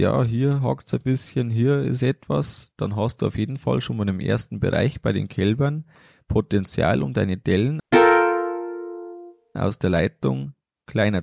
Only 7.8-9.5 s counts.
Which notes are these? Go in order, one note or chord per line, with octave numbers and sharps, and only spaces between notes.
F4 A4 A#4 G5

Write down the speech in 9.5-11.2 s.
aus der Leitung kleiner